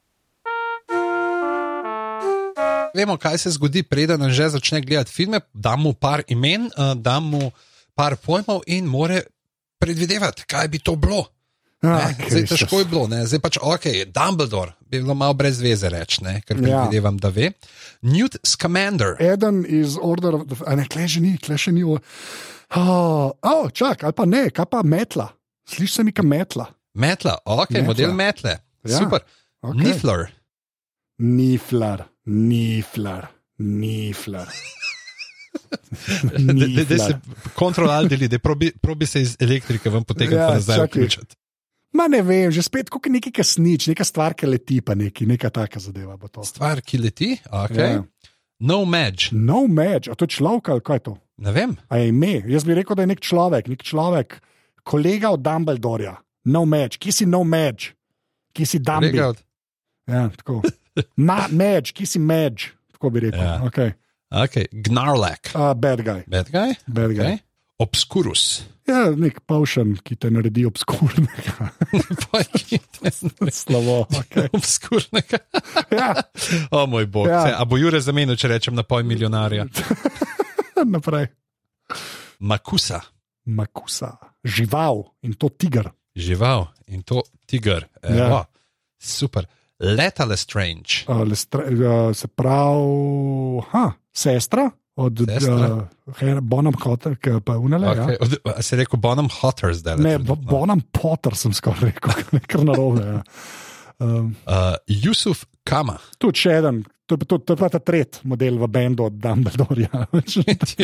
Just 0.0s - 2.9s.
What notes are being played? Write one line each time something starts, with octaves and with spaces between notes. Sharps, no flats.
A#4
F4 A#4
D4
A3
G4
C#4 D#5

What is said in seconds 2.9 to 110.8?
vemo, kaj se zgodi, preden že začne gledati filme. Dam mu par imen, uh, dam mu par pojmov in more predvidevati, kaj bi to bilo. Ah, zdaj težko je bilo, ne? zdaj pač ok, Dumbledore bi bilo malo brez veze reči, ne? ker Ja. predvidevam, da ve. Newt Scamander, Eden iz Order of the a ne, kleže ni, kleže ni. Oh, oh, čak, ali pa ne, kaj pa metla. Slišiš se mi, kaj metla. Metla, ok, Metla. model metle, Ja, super. okej. Nifler, Niflar, niflar, niflar. da se kontrolal deli, da probi, probi se iz elektrike ven potegniti, Ja, ja, nazaj čakaj. Ma ne vem, že spet kot neki kasnič, neka stvar, ki leti, pa neki, neka taka zadeva bo to. Stvar, ki leti, ok. Ja. No Madge, No match, a to je človek ali kaj je to? ne vem. A je ime? Jaz bi rekel, da je nek človek, nek človek, kolega od Dumbledorja. No match, kje si no match, kje si Dumbledore. Ja, tako. Ma, match, kje si match, tako bi rekel. Ja. Okay. Okay. Gnarlak, Uh, bad guy, bad guy, bad guy. okay. Obscurus, Ja, nek pavšan, ki te naredi obskurnega. Slabo. Okay. Obskurnega. Ja, O moj bog. Ja. A bo Jure zamenil, če rečem na pol milijonarja? naprej. Makusa, Makusa, žival in to tiger. žival in to tiger. Ja. Evo, super. Letale strange. Uh, lestra, uh, se pravi, ha, sestra od uh, Bonham Hotter, ki pa unele. Okay. Okay. Od, a si rekel Bonham Hotter zdaj? Ja. Ne, Bo- Bonham Potter sem skoraj rekel, kar narobe. Ja. Um, Uh, Jusuf Kama. tudi še en, to, to, to je pa ta tretji model v bendu od Dumbledorja.